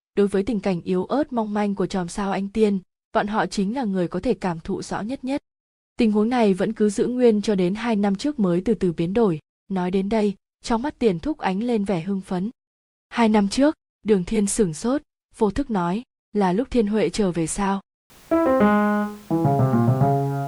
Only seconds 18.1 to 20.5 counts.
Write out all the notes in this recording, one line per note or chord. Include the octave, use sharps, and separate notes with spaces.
E4
C4
G#3
E3
C#3
C3
A#2
C3
C#3